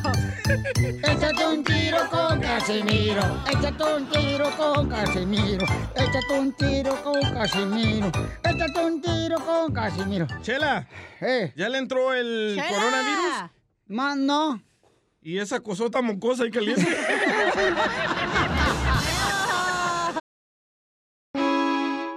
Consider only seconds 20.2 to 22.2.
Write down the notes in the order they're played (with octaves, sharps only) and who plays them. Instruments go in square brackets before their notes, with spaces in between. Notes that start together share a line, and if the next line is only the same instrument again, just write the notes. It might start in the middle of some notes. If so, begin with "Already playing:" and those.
[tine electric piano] C#4 [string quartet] E4 G#4 C#5